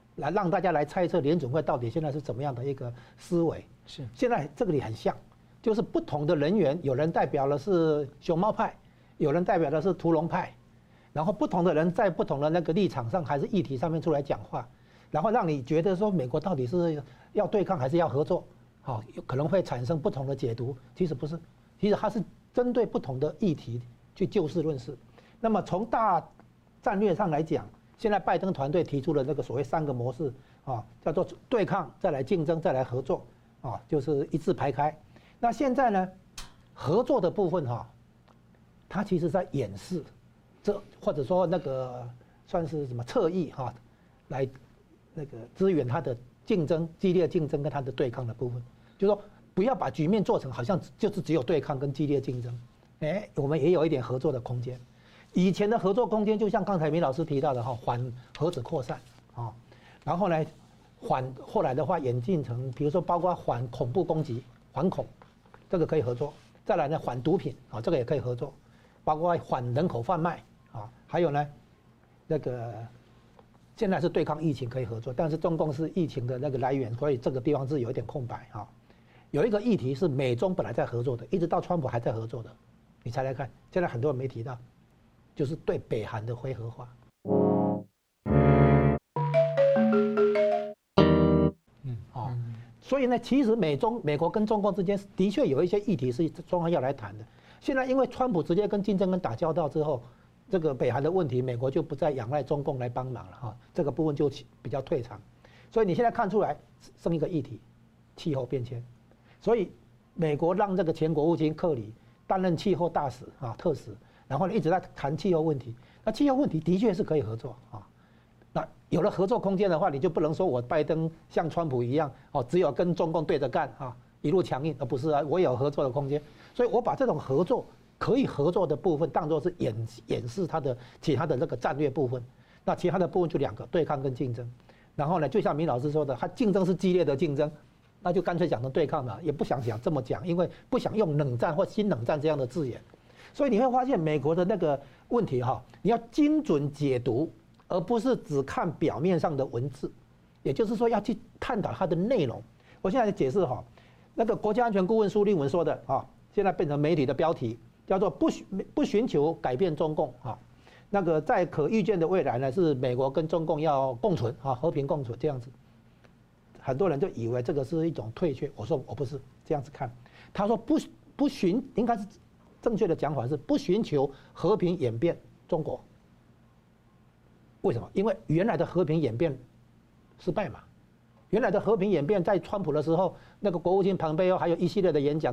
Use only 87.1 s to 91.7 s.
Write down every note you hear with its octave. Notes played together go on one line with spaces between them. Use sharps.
G#2 C#3 F#3
D2 C#3
D3
E5
C#5
A3
G#4
G#4
D#5
F5
E2 D#3 G3